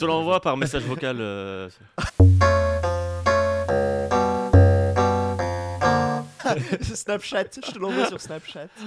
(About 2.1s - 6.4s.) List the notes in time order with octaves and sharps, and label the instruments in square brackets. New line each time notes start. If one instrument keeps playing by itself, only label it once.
[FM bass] F#2
[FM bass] F2 [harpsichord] A3 C#4 F4
[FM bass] E2
[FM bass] F2 [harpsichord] F3
[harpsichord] A3 C#4 F4
C#2
B2 G3
[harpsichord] C#2 [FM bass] F#2
[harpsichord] B2 G3
F2
D3 F3 A#3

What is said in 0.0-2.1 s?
Je l'envoie par message vocal. euh,